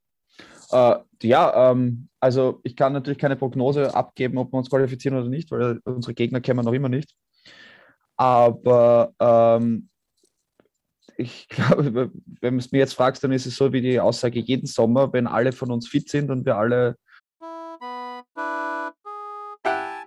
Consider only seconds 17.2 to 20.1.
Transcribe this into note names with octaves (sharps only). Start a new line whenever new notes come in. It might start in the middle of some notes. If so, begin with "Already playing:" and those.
E4
B3 B5
D4 E4 B4
G#4
E4 G4 F#5 G#5 A5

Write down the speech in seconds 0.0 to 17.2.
Äh, ja, ähm, also ich kann natürlich keine Prognose abgeben, ob wir uns qualifizieren oder nicht, weil unsere Gegner kennen wir noch immer nicht. Aber ähm, ich glaube, wenn du es mir jetzt fragst, dann ist es so wie die Aussage jeden Sommer, wenn alle von uns fit sind und wir alle